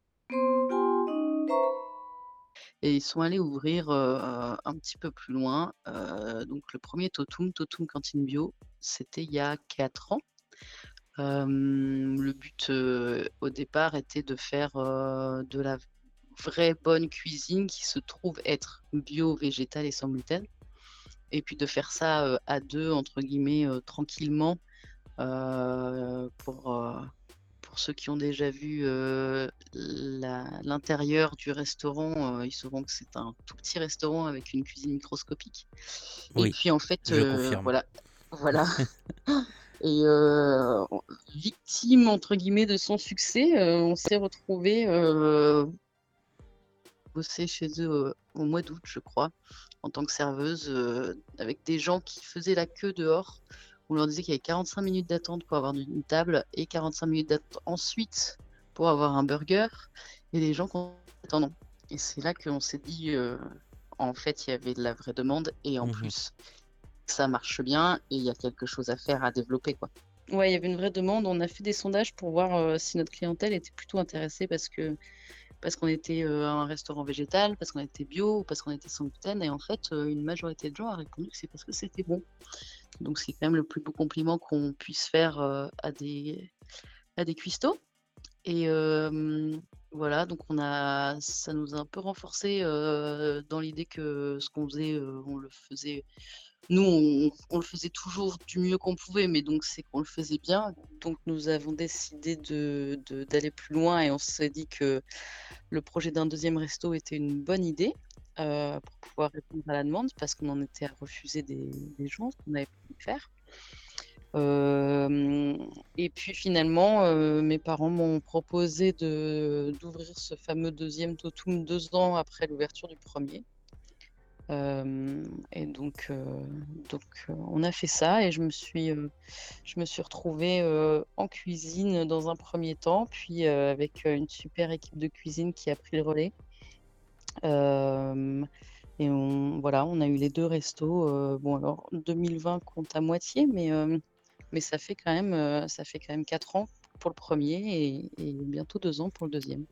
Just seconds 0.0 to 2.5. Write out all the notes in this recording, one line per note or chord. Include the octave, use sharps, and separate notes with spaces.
B3 C4 C5 C6
B3 F4 G4 G5 G#5 C6
C#4 D#4 D#5
B4 C5 E5 A#5 C#6
B5